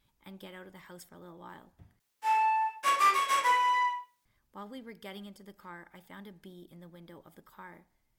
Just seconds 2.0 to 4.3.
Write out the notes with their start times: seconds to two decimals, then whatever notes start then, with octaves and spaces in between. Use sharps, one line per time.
2.23 A5
2.84 C#6
2.99 D6
3.14 C#6
3.29 C#6
3.44 B5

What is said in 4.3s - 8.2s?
While we were getting into the car, I found a bee in the window of the car